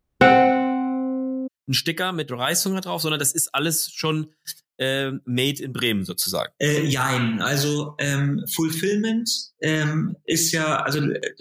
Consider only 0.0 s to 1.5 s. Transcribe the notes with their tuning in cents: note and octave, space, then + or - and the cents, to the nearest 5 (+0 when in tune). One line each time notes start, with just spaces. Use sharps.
C4 +0 F#5 +0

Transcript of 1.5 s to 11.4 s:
einen Sticker mit Reishunger drauf, sondern das ist alles schon äh, made in Bremen sozusagen? Äh, jein, also ähm, Fulfillment ähm, ist ja, also äh,